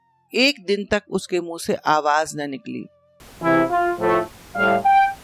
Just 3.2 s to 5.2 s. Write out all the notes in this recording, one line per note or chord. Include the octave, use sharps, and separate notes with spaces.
E2 C3 E3 E4
F4
A2 F3 A3
A2 G3 F5
G5